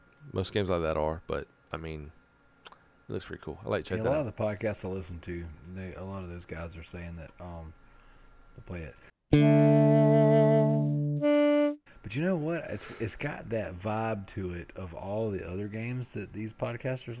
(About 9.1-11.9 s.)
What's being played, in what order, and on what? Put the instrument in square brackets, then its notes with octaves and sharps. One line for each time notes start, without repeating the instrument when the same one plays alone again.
[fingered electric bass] D3 [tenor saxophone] A3
[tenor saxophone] D4